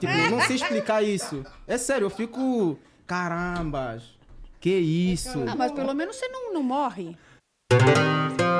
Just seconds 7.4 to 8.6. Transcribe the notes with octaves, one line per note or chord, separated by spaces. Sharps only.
B2
C3
D3
D#3
F3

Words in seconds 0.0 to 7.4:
Tipo, eu não sei explicar isso. É sério, eu fico. Carambas. Que isso? Ah, mas pelo menos você não, não morre.